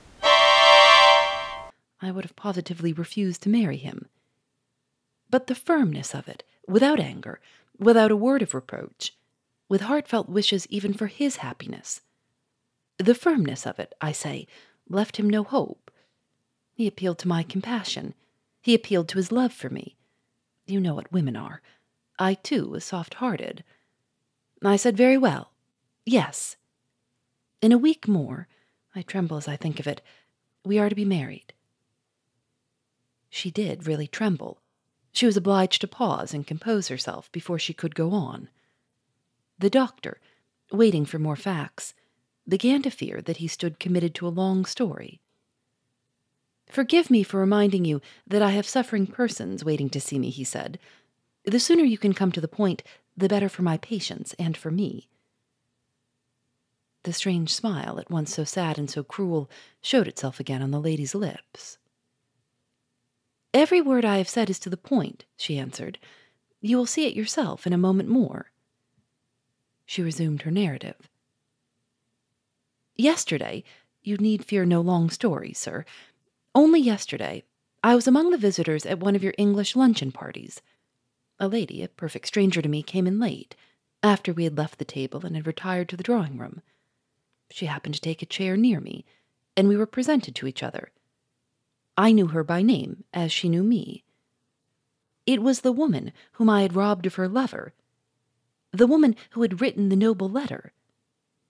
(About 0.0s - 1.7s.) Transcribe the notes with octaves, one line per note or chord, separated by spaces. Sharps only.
D5 E5 G5 A#5 C6 C#6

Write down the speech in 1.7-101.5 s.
I would have positively refused to marry him. But the firmness of it, without anger, without a word of reproach, with heartfelt wishes even for his happiness. The firmness of it, I say, left him no hope. He appealed to my compassion. He appealed to his love for me. You know what women are. I, too, was soft hearted. I said very well. Yes. In a week more, I tremble as I think of it, we are to be married. She did really tremble. She was obliged to pause and compose herself before she could go on. The doctor, waiting for more facts, began to fear that he stood committed to a long story. Forgive me for reminding you that I have suffering persons waiting to see me, he said. The sooner you can come to the point, the better for my patients and for me. The strange smile, at once so sad and so cruel, showed itself again on the lady's lips. Every word I have said is to the point, she answered. You will see it yourself in a moment more. She resumed her narrative. Yesterday, you need fear no long story, sir. Only yesterday, I was among the visitors at one of your English luncheon parties. A lady, a perfect stranger to me, came in late, after we had left the table and had retired to the drawing room. She happened to take a chair near me, and we were presented to each other. I knew her by name, as she knew me. It was the woman whom I had robbed of her lover The woman who had written the noble letter.